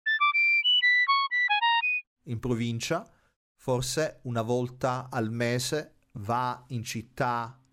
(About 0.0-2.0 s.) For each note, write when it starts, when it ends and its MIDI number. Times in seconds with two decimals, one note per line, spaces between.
0.06 0.19 93
0.20 0.30 86
0.34 0.63 98
0.64 0.80 102
0.82 1.06 95
1.08 1.26 85
1.31 1.47 95
1.49 1.59 80
1.61 1.80 82
1.82 1.97 99